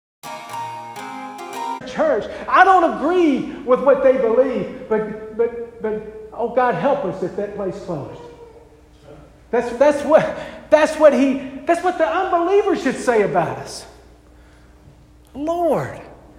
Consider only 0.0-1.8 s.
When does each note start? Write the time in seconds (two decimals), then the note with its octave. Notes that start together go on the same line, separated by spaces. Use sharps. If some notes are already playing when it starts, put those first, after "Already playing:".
0.23 E3 A#3 D#4 A#4
0.49 A#2 D#4 A#5
0.96 G#3 C4
1.38 F4 G4
1.53 C4 A#4 B4 A#5